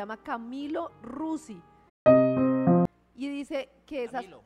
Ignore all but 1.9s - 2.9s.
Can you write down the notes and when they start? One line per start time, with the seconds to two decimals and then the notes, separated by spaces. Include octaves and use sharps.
2.06 C3 D#5
2.37 C4
2.67 F3